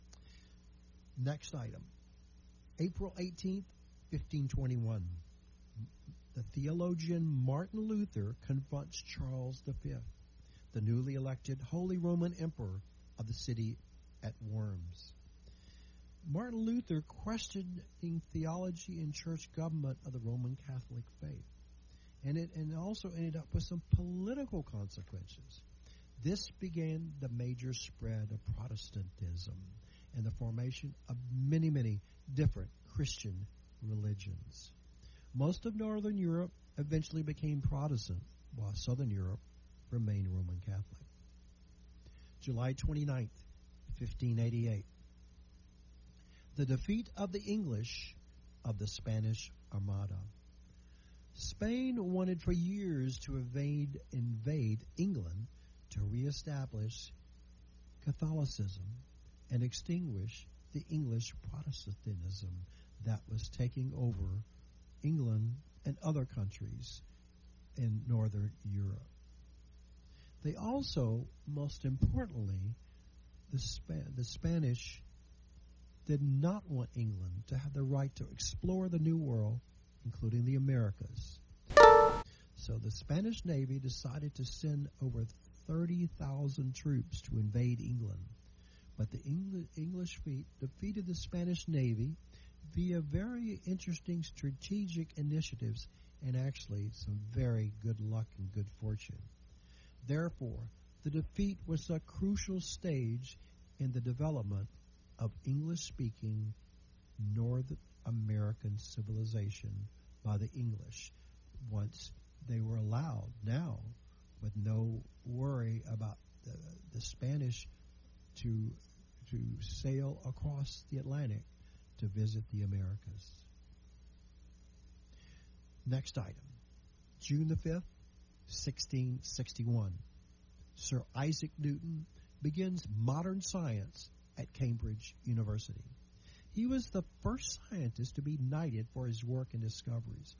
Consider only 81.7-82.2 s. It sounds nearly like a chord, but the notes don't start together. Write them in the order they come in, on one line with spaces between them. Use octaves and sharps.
D5 A#4 A4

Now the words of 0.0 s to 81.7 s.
Next item. April 18th, 1521. The theologian Martin Luther confronts Charles V, the newly elected Holy Roman Emperor of the city at Worms. Martin Luther questioning theology and church government of the Roman Catholic faith. And it and also ended up with some political consequences. This began the major spread of Protestantism and the formation of many, many different Christian religions. Most of Northern Europe eventually became Protestant, while Southern Europe remained Roman Catholic. July 29th, 1588. The defeat of the English of the Spanish Armada. Spain wanted for years to invade, invade England to reestablish Catholicism and extinguish the English Protestantism that was taking over England and other countries in Northern Europe. They also, most importantly, the, Sp- the Spanish did not want England to have the right to explore the New World, including the Americas.